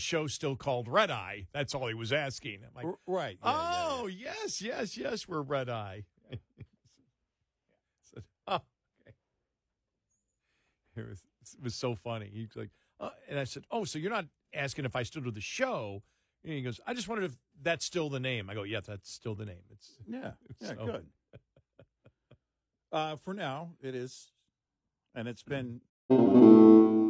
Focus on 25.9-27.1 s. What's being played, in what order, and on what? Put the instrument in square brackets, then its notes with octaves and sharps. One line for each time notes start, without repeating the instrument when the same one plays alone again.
[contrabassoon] C3
A#2
G2
B2
A2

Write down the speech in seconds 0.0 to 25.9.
show still called Red Eye? That's all he was asking. I'm like, R- right. yeah, yeah, oh, yes, yes, yes, we're Red Eye. Said, oh. It was, it was so funny. He's like, uh, and I said, oh, so you're not asking if I still do the show? And he goes, I just wondered if that's still the name. I go, yeah, that's still the name. It's Yeah, yeah, So- good. Uh, for now, it is, and it's been.